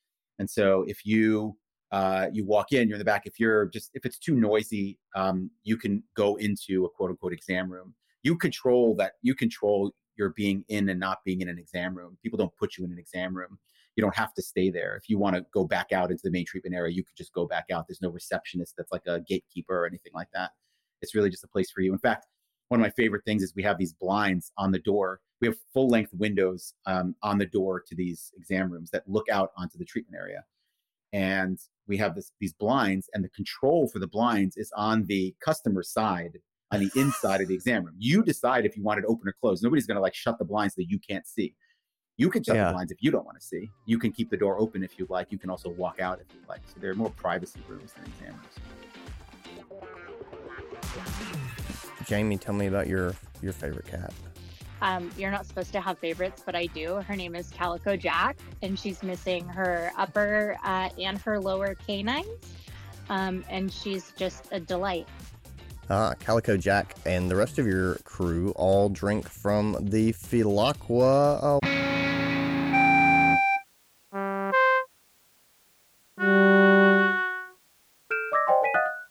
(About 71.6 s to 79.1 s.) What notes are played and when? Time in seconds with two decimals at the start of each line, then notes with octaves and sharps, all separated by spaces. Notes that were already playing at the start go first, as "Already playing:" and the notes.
71.63 E2 C#4
72.73 G5
74.14 G3
74.52 C5
76.20 G3 F#4
78.10 A4 F6 G6 D7 E7
78.32 D5 D#5 D6 E6 G#6 A#6
78.47 C5 D5 D#5 G5 G#5 C6
78.61 A#4 C#5 G#5 B6 D#7
78.74 D#5 F5 F#5 D#6 F#6 A6
78.86 F#6